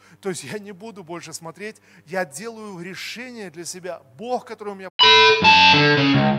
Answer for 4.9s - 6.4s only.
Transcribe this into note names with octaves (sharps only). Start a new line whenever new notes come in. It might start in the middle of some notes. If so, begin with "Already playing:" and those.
A4 B5
F#2 A5
D3
C#3
C#2